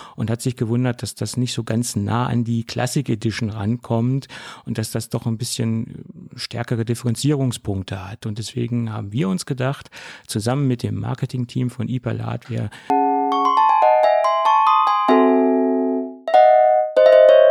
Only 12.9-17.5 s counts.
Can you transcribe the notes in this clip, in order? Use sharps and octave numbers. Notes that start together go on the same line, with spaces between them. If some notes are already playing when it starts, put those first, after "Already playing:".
Already playing: C#4 G#4 F#5 A5
C#6
C6
A5
G#5
D#5 F#5
E5 G#5
G#5 C6
A5 C#6
C6 D#6
G#5 C6
C4 F#4 A4 E5 G#5
E5
D#5 F#5
C5 D#5
E5
C5 D#5
C#5 E5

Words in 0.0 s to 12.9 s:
und hat sich gewundert, dass das nicht so ganz nah an die Classic Edition rankommt und dass das doch ein bisschen stärkere Differenzierungspunkte hat. Und deswegen haben wir uns gedacht, zusammen mit dem Marketing-Team von Ipalat, wir